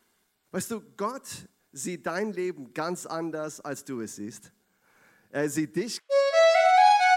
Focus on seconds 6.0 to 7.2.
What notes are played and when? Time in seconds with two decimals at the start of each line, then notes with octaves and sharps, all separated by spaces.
6.10 C#5
6.32 E5
6.55 F#5
6.78 G#5
6.99 F#5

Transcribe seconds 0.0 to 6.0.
Weißt du, Gott sieht dein Leben ganz anders, als du es siehst. Er sieht dich